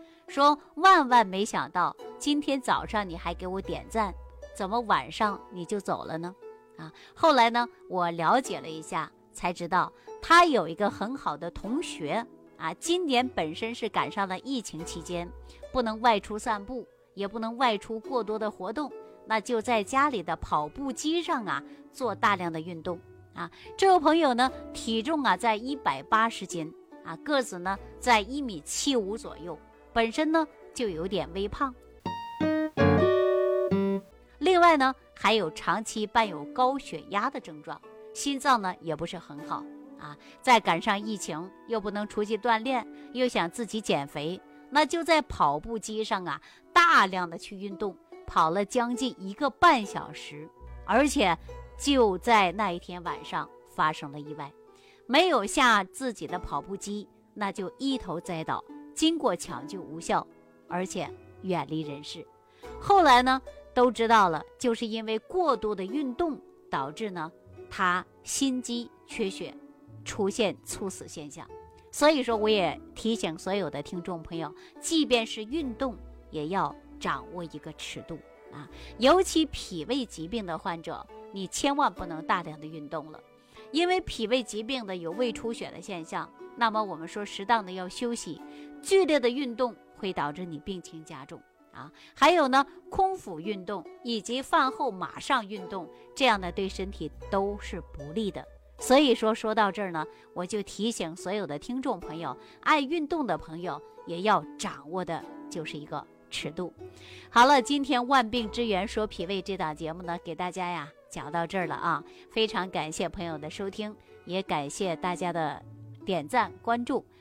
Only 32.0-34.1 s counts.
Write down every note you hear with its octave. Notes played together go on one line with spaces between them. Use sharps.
A#5
D#4 D#5
F#2 D3 E3 A#3 C#5 G#5
F#4 D5 D#5
G3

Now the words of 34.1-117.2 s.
另外呢还有长期伴有高血压的症状，心脏呢也不是很好。啊，再赶上疫情，又不能出去锻炼，又想自己减肥，那就在跑步机上啊，大量的去运动，跑了将近一个半小时，而且就在那一天晚上发生了意外，没有下自己的跑步机，那就一头栽倒，经过抢救无效，而且远离人世。后来呢，都知道了，就是因为过度的运动导致呢，他心肌缺血，出现猝死现象。所以说，我也提醒所有的听众朋友，即便是运动，也要掌握一个尺度啊。尤其脾胃疾病的患者，你千万不能大量的运动了，因为脾胃疾病的有胃出血的现象。那么我们说，适当的要休息，剧烈的运动会导致你病情加重啊。还有呢，空腹运动以及饭后马上运动，这样呢对身体都是不利的。所以说，说到这儿呢，我就提醒所有的听众朋友，爱运动的朋友也要掌握的就是一个尺度。好了，今天万病之源说脾胃这档节目呢，给大家呀讲到这儿了啊，非常感谢朋友的收听，也感谢大家的点赞关注，